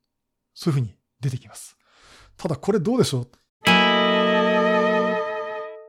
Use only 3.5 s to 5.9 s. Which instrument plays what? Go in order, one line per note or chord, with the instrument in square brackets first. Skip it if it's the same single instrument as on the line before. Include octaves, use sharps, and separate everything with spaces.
[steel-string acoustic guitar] F#3 A#3 [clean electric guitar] E4 G#5 [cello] A4 D#5